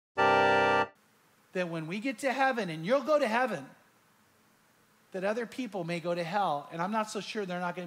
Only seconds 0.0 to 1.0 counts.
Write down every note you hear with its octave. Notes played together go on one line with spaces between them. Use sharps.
G2 C3 G4 A#4 D5 A5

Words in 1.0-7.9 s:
that when we get to heaven, and you'll go to heaven, that other people may go to hell, and I'm not so sure they're not going